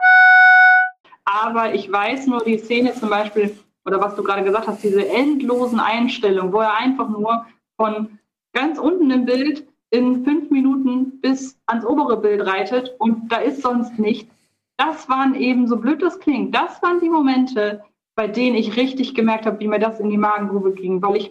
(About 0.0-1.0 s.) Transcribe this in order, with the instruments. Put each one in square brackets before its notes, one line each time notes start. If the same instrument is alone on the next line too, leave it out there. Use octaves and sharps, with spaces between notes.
[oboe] F#5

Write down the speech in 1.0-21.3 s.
Aber ich weiß nur die Szene zum Beispiel, oder was du gerade gesagt hast, diese endlosen Einstellungen, wo er einfach nur von ganz unten im Bild in fünf Minuten bis ans obere Bild reitet und da ist sonst nichts. Das waren eben, so blöd das klingt, das waren die Momente, bei denen ich richtig gemerkt habe, wie mir das in die Magengrube ging, weil ich